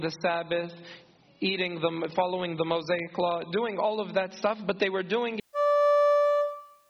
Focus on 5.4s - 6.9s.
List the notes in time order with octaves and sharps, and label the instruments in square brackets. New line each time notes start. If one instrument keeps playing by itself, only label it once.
[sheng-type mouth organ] D5